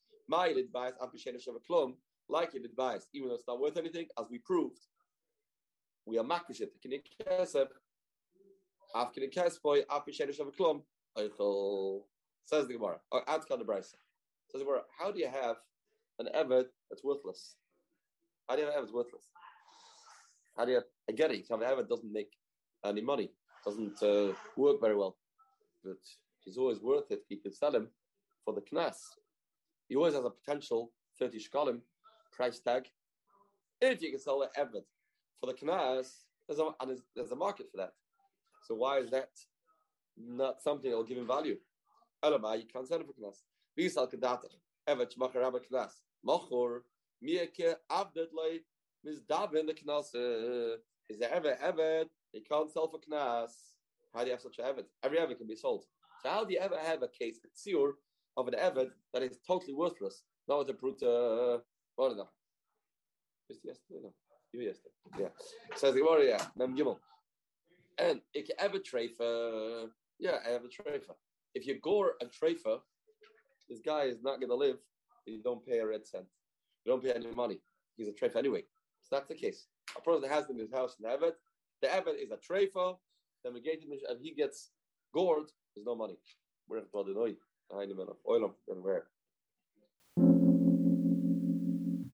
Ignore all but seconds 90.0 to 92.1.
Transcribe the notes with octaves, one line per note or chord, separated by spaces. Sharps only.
F3 A3 C4 C#4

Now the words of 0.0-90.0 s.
My advice, appreciation of a klum, like your advice, even though it's not worth anything, as we proved we are makishit. Can you kesef? Af can you kesef? Af b'shenish of a klum. Says the Gemara. Or ad kan the Brisa. Says the Gemara. How do you have an eved that's worthless? How do you have an worthless? How do you? I get it. You have an doesn't make any money, doesn't uh, work very well, but he's always worth it. He could sell him for the knas. He always has a potential thirty shkalim price tag. If you can sell an eved for the knas, there's a, and there's, there's a market for that. So why is that not something that will give him value? Elamai, you can't sell it for knas. Visal kedatach, evet shmachar rabba knas. Machor, mieke avdet mizdavin the knas. Uh, is there ever evet? You can't sell for knas. How do you have such a evet? Every evet can be sold. So how do you ever have a case, a tzur, of an evet that is totally worthless? Not with a brute, uh, what is that? Just yesterday, no. yesterday. Yeah. Says the Gemara, yeah. Mem Gimel. And if you ever trefa, yeah, I have a trefa. If you gore a trefa, this guy is not going to live. You don't pay a red cent. You don't pay any money. He's a trefa anyway. So that's the case. A person has in his house an Evet, the Evet is a trefa. Then we get him and he gets gored. There's no money. We're. Behind him of oil and where.